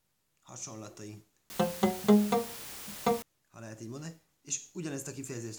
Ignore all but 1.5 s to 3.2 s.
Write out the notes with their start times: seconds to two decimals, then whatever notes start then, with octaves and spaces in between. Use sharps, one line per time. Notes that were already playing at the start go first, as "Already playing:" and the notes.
1.60 F3
1.83 F#3
2.09 G#3
2.32 A#3
3.07 A#3